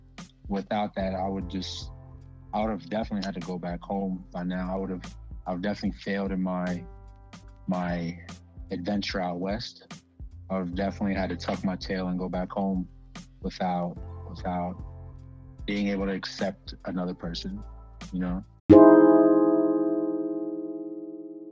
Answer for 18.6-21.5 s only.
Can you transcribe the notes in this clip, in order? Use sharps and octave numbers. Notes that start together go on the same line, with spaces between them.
D#4 E4 G#4 C5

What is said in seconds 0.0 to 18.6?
Without that, I would just I would have definitely had to go back home by now. I would have I would definitely failed in my my adventure out west. I would have definitely had to tuck my tail and go back home without without being able to accept another person. You know?